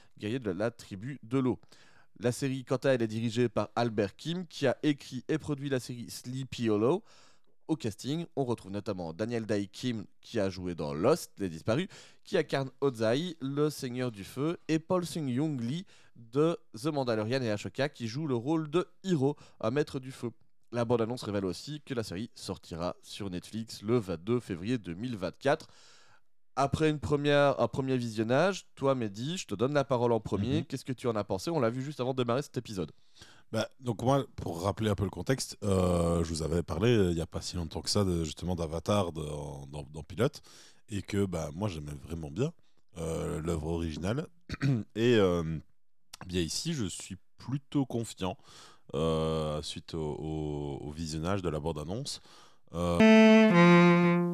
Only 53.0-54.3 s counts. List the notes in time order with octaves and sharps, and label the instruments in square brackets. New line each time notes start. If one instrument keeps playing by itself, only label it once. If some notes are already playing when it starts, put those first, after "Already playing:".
Already playing: [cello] A3
F3